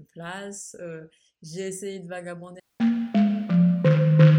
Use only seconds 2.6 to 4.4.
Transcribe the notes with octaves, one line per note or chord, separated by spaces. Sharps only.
A#3
G#3
F3
D#3
D#3